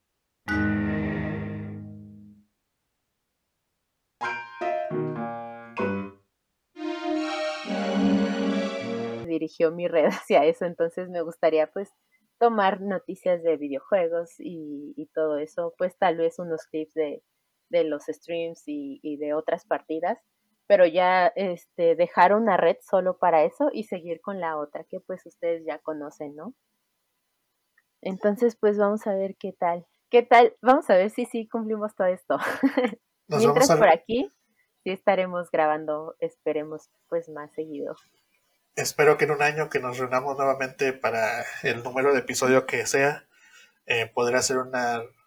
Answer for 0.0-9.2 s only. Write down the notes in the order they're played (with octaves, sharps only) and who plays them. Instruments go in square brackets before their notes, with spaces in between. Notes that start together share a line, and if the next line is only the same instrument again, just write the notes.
[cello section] E2 G#2 D#3 [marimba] G#3 D#4 F#6
[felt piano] G#5 A#5 C6 F6 G6 D7
F4 D#5 E5
B2 D#3
A#2
G2 B4 C6 C#6 D#7
[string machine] D#4 F4
D#5 G5 C#6 E6 F6
G3 G#3 A#3 C#4 F#6
C#5 E5 D6
A#2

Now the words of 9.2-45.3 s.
dirigió mi red hacia eso, entonces me gustaría pues tomar noticias de videojuegos y, y todo eso, pues tal vez unos clips de, de los streams y, y, de otras partidas, pero ya este, dejar una red solo para eso y seguir con la otra, que pues ustedes ya conocen, ¿no? Entonces, pues vamos a ver qué tal. ¿Qué tal? Vamos a ver si sí cumplimos todo esto. Mientras por aquí, sí estaremos grabando, esperemos, pues más seguido espero que en un año que nos reunamos nuevamente para el número de episodio que sea, eh, poder hacer una,